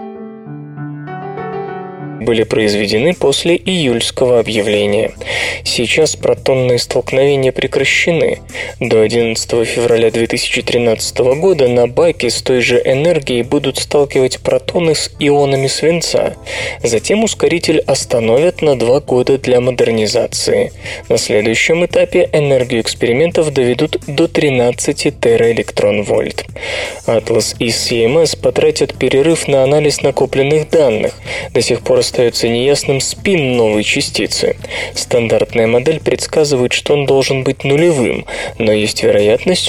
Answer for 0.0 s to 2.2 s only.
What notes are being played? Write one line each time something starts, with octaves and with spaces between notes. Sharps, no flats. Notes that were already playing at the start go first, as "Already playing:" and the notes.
Already playing: A3 G4
A3
D3
D3
F#3 F#4
G4
F#3 F#4 A4
G4
F#3 F#4
D3